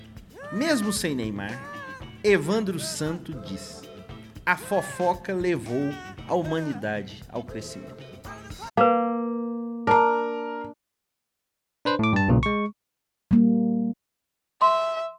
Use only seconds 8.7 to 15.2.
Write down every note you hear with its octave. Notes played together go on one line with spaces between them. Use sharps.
A#3 B4 F5
D4 A#4 A#5
D4 B4 C5
A2 D6
G2 A5
B1 A#2 C#3
G#3 C#6
G3 A#3
E5 C6